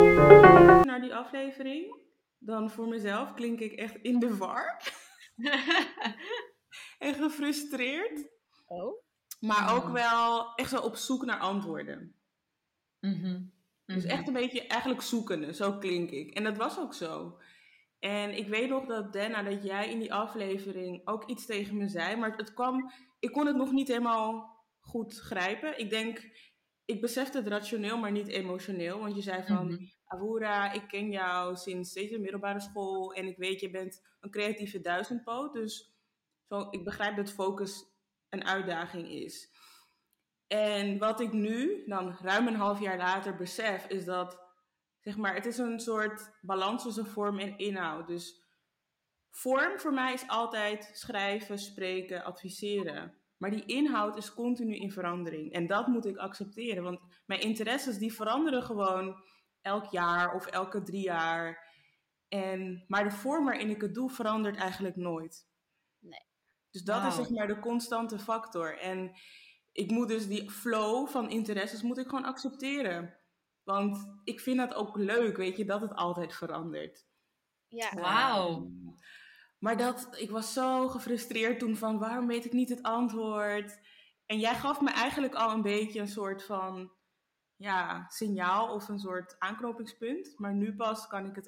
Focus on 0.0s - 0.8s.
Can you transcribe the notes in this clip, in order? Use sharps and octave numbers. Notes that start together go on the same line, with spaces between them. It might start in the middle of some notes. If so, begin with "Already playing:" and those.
Already playing: F3 G#4
D3
G#4
F3 F#4
F4
F#4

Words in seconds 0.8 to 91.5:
naar die aflevering, dan voor mezelf klink ik echt in de war en gefrustreerd. Oh. Maar ook wel echt zo op zoek naar antwoorden. Mhm. Dus Mhm. echt een beetje eigenlijk zoekende, zo klink ik. En dat was ook zo. En ik weet nog dat Dana, dat jij in die aflevering ook iets tegen me zei. Maar het kwam, ik kon het nog niet helemaal goed grijpen. Ik denk, ik besefte het rationeel, maar niet emotioneel. Want je zei van, Mhm. Awura, ik ken jou sinds steeds de middelbare school. En ik weet, je bent een creatieve duizendpoot. Dus zo, ik begrijp dat focus een uitdaging is. En wat ik nu, dan ruim een half jaar later, besef, is dat, zeg maar, het is een soort balans tussen vorm en inhoud. Dus vorm voor mij is altijd schrijven, spreken, adviseren. Maar die inhoud is continu in verandering. En dat moet ik accepteren, want mijn interesses die veranderen gewoon elk jaar of elke drie jaar. En, maar de vorm waarin ik het doe verandert eigenlijk nooit. Nee. Dus dat is zeg maar de constante factor. En ik moet dus die flow van interesses moet ik gewoon accepteren. Want ik vind dat ook leuk, weet je, dat het altijd verandert. Ja. Wauw. Maar dat, ik was zo gefrustreerd toen van waarom weet ik niet het antwoord? En jij gaf me eigenlijk al een beetje een soort van ja, signaal of een soort aanknopingspunt. Maar nu pas kan ik het